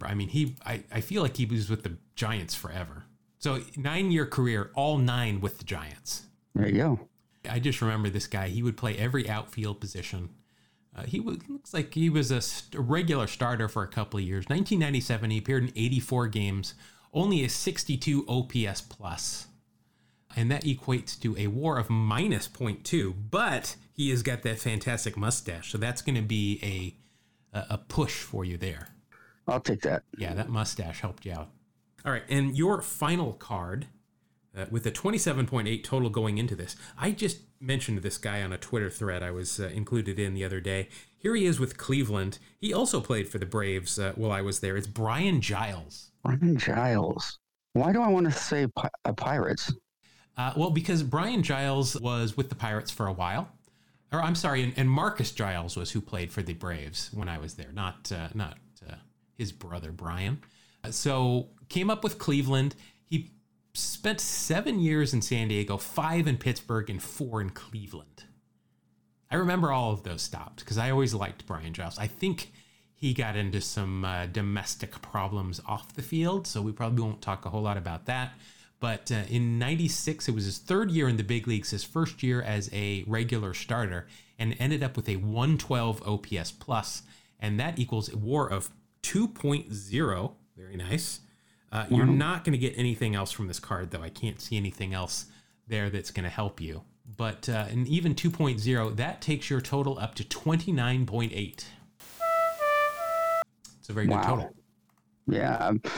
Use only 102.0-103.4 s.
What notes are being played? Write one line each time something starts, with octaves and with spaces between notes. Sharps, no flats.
E5
D5
E5